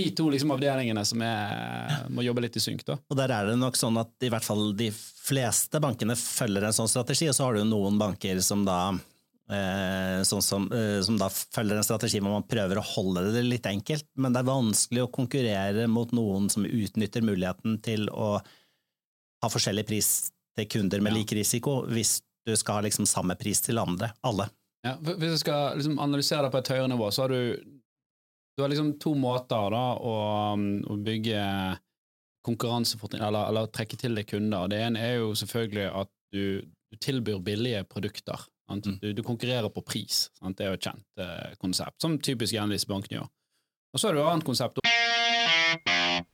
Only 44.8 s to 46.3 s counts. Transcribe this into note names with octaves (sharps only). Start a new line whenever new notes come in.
A#3
E3
F2